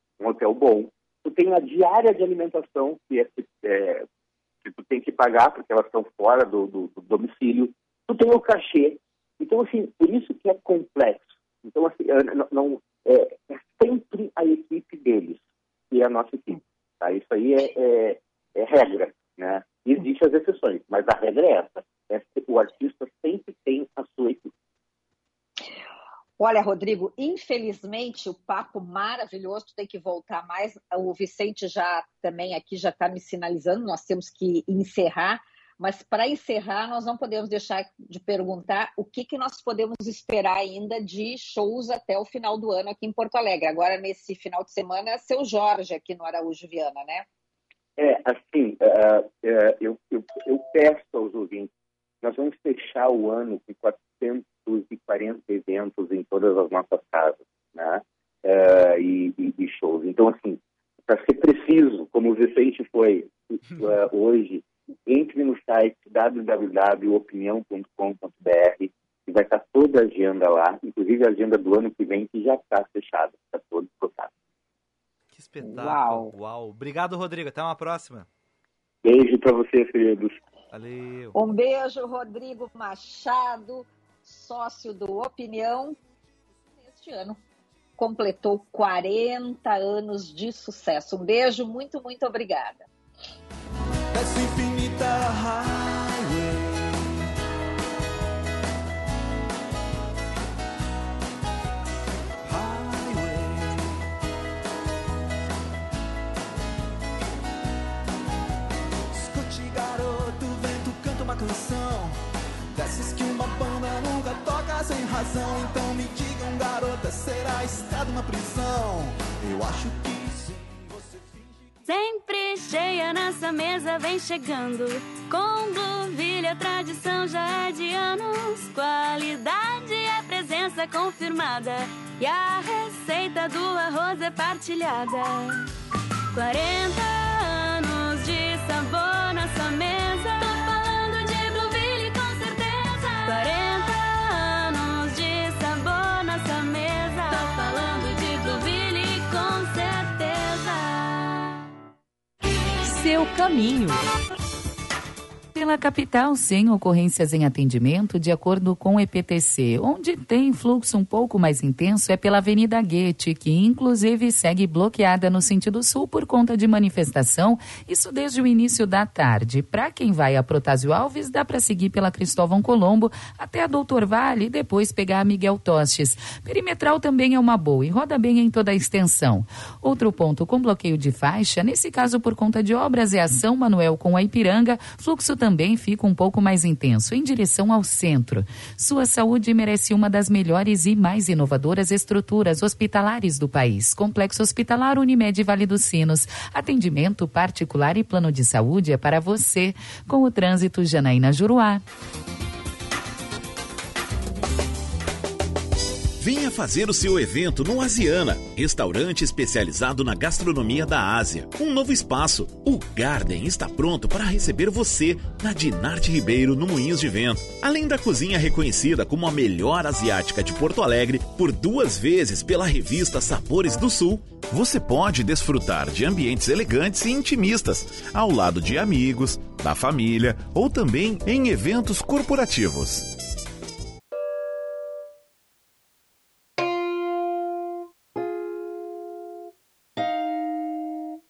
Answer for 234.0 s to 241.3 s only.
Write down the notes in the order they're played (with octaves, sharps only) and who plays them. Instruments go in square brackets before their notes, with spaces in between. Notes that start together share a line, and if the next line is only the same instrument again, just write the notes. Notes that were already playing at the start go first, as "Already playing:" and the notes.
[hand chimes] B4 D5
[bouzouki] F4
[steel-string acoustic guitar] F4 G#4
D#4 F5